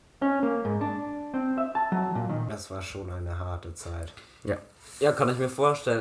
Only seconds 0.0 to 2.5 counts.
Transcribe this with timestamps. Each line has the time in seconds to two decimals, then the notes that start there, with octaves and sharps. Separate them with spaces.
0.22 C#4
0.43 A#3
0.65 G#2
0.81 D4
1.34 C4
1.58 E5
1.75 A5
1.92 F#3
2.15 A#2
2.29 D#3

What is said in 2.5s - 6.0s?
Das war schon eine harte Zeit. Ja. Ja, kann ich mir vorstellen.